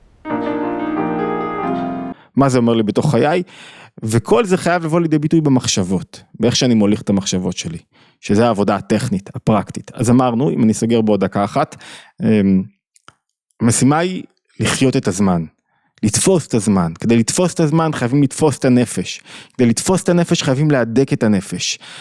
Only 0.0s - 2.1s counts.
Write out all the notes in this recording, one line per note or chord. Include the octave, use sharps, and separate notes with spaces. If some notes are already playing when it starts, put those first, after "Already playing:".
D#4
A#1 A#2 F3 D4
D#4
D4
F4
D#4
A#1 A#2 F3 G4
G#4
G#4
G4
F2 C3 G3 F4